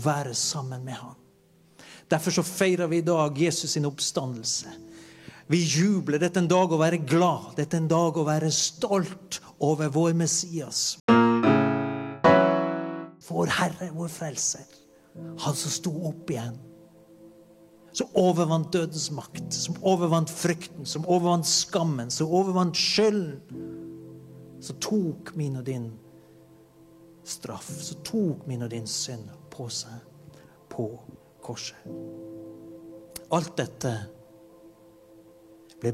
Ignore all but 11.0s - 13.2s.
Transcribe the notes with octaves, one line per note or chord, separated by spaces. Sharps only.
A#2 A#3
A2 C#3
E3 F#3 C#4 E4 F#4 B4